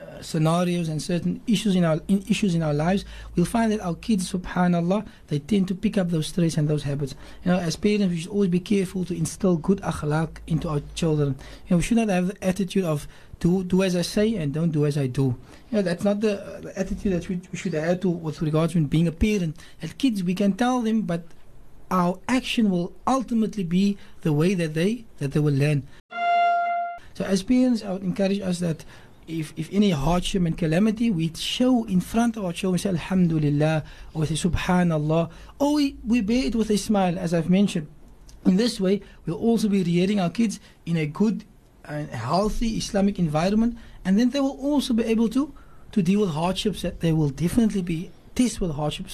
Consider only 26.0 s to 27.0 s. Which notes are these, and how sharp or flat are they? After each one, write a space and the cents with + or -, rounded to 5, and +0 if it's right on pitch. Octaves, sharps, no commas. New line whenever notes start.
F5 -10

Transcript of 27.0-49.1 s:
So as parents, I would encourage us that if, if any hardship and calamity, we show in front of our children, we say Alhamdulillah, or we say Subhanallah, or we, we bear it with a smile, as I've mentioned. In this way, we'll also be rearing our kids in a good and healthy Islamic environment, and then they will also be able to, to deal with hardships that they will definitely be test with hardships.